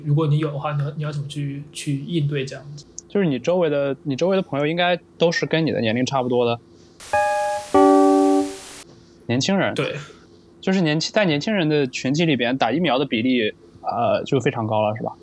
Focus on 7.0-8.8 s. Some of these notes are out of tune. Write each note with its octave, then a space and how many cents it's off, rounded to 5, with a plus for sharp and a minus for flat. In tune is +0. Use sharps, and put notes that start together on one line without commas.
D5 +40 G#5 -5
D4 -30 G4 -30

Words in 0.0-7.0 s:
如果你有的话，你要你要怎么去去应对这样子？就是你周围的，你周围的朋友应该都是跟你的年龄差不多的